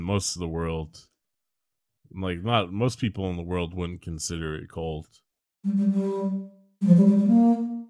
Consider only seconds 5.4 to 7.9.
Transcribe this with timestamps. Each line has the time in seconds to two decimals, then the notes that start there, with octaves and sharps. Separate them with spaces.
5.64 G3
5.77 G3
5.91 G3
6.81 G3
6.87 F3
6.97 G3
7.07 G3
7.17 G3
7.27 A#3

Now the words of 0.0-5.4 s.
most of the world. Like not most people in the world wouldn't consider it cold.